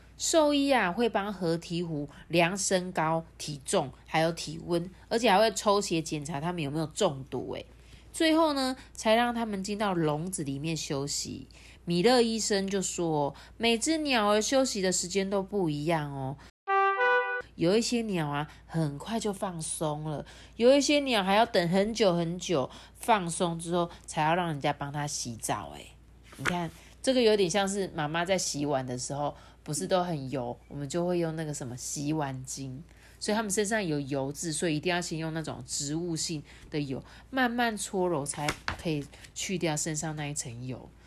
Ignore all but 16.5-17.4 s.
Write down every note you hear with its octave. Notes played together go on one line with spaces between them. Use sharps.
G4
B4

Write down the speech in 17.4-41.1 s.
有一些鸟啊，很快就放松了；有一些鸟还要等很久很久，放松之后才要让人家帮它洗澡。诶你看这个有点像是妈妈在洗碗的时候，不是都很油，我们就会用那个什么洗碗巾。所以它们身上有油渍，所以一定要先用那种植物性的油，慢慢搓揉，才可以去掉身上那一层油。